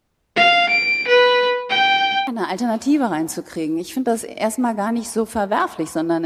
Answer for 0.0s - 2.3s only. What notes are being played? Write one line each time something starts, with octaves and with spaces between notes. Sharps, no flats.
F5
D7
B4
G5